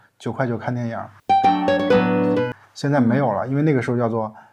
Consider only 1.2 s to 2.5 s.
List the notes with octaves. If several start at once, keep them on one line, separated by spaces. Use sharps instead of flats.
G5
F#3 A3 D4 G5
C#5
C#5
A2 F#3 B3 D4 B4
B2 B4